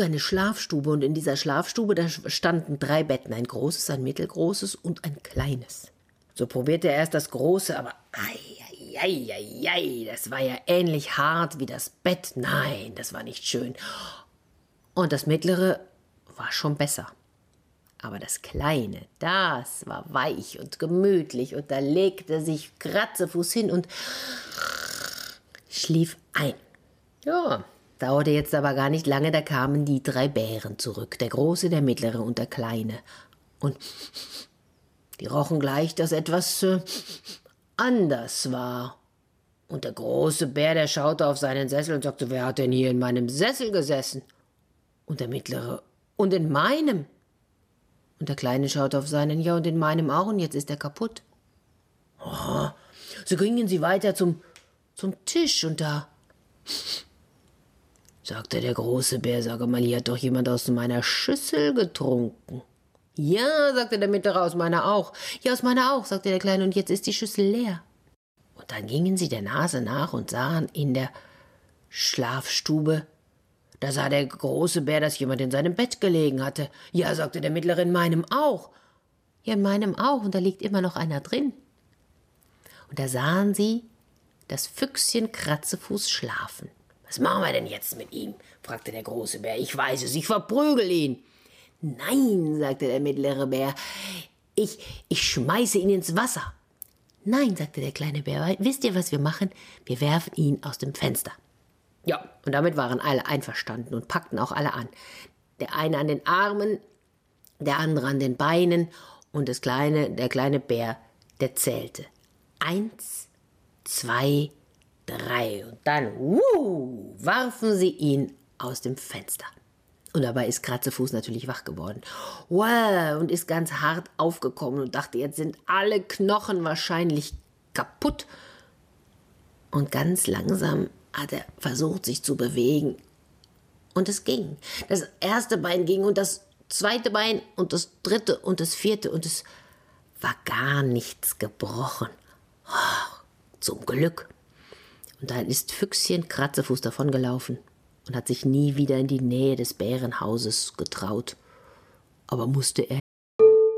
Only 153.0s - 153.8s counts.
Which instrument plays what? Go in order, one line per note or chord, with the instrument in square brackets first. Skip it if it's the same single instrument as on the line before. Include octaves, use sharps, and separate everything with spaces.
[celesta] A4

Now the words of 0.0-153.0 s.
eine Schlafstube und in dieser Schlafstube, da standen drei Betten, ein großes, ein mittelgroßes und ein kleines. So probierte er erst das große, aber ei, das war ja ähnlich hart wie das Bett. Nein, das war nicht schön. Und das mittlere war schon besser. Aber das Kleine, das war weich und gemütlich und da legte sich Kratzefuß hin und schlief ein. Ja, dauerte jetzt aber gar nicht lange, da kamen die drei Bären zurück, der Große, der Mittlere und der Kleine. Und die rochen gleich, dass etwas äh, anders war. Und der große Bär, der schaute auf seinen Sessel und sagte, wer hat denn hier in meinem Sessel gesessen? Und der mittlere, und in meinem. Und der Kleine schaut auf seinen, ja, und in meinem auch, und jetzt ist er kaputt. Oh, so gingen sie weiter zum, zum Tisch, und da sagte der große Bär, sage mal, hier hat doch jemand aus meiner Schüssel getrunken. Ja, sagte der Mittlere, aus meiner auch. Ja, aus meiner auch, sagte der Kleine, und jetzt ist die Schüssel leer. Und dann gingen sie der Nase nach und sahen in der Schlafstube da sah der große Bär, dass jemand in seinem Bett gelegen hatte. Ja, sagte der mittlere, in meinem auch. Ja, in meinem auch, und da liegt immer noch einer drin. Und da sahen sie das Füchschen Kratzefuß schlafen. Was machen wir denn jetzt mit ihm? fragte der große Bär. Ich weiß es, ich verprügel ihn. Nein, sagte der mittlere Bär, ich, ich schmeiße ihn ins Wasser. Nein, sagte der kleine Bär, wisst ihr, was wir machen? Wir werfen ihn aus dem Fenster. Ja, und damit waren alle einverstanden und packten auch alle an. Der eine an den Armen, der andere an den Beinen und das kleine, der kleine Bär, der zählte. Eins, zwei, drei. Und dann, wuh, warfen sie ihn aus dem Fenster. Und dabei ist Kratzefuß natürlich wach geworden. Wow, und ist ganz hart aufgekommen und dachte, jetzt sind alle Knochen wahrscheinlich kaputt. Und ganz langsam hat er versucht, sich zu bewegen. Und es ging. Das erste Bein ging und das zweite Bein und das dritte und das vierte und es war gar nichts gebrochen. Oh, zum Glück. Und dann ist Füchschen Kratzefuß davongelaufen und hat sich nie wieder in die Nähe des Bärenhauses getraut. Aber musste er